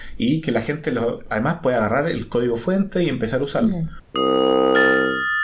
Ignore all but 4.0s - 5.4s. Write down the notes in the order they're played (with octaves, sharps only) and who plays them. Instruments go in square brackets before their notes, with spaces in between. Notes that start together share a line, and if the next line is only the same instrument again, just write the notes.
[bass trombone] C2 [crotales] D#6
[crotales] F6 A6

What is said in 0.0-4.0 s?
y que la gente lo- además puede agarrar el código fuente y empezar a usarlo.